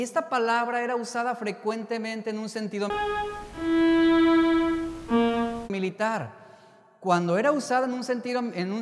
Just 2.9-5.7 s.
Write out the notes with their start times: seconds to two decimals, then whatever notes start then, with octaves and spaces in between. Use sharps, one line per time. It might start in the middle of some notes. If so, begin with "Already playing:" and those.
Already playing: G#4
3.60 E4
5.09 A#3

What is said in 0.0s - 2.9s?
esta palabra era usada frecuentemente en un sentido